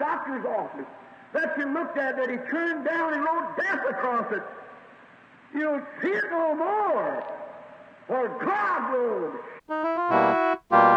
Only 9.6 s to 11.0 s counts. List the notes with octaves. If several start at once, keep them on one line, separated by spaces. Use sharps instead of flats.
D#4
E4
F4
B2 G3 A#3 E4 F#4
B2 G3 A#3 F4 G4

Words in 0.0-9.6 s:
doctor's office that you looked at that he turned down and wrote death across it? You'll see it no more. For God will